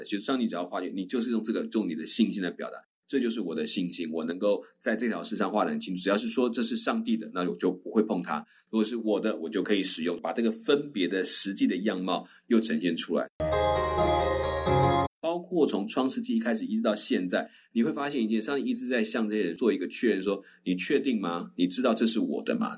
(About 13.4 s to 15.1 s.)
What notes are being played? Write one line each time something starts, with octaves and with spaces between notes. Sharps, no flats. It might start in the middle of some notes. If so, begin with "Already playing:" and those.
Already playing: D#2 D#3
G#4 C5
F#4 A#4
D#2 D#3 F4 G#4
C5 D#5
A#4 C#5
F#2 C#3 G#4 C5
F4 G#4